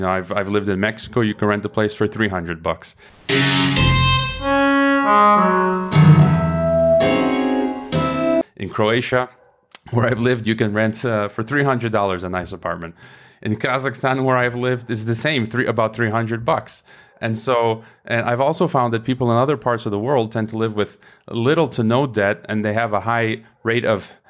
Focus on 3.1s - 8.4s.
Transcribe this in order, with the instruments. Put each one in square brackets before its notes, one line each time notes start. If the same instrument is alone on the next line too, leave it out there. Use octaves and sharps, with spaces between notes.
[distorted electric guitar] F#2 [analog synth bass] C#3
[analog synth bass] F1 [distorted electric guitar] C5
[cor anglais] C#4
G#3
F#3
[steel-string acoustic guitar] G2 D3 D#3 F3 F#3
E2 E5
C4 C#4 D#4 F#4 G#4 C#5
C4 D4 E4